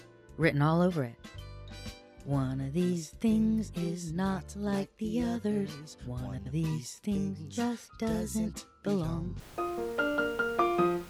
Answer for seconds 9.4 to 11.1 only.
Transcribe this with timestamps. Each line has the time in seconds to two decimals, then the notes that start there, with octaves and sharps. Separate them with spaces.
9.58 F4 D#6
9.77 A#3
9.98 D4 F6
10.18 A#3 F6
10.39 A#3 F6
10.59 F4 D6
10.78 F3 D#6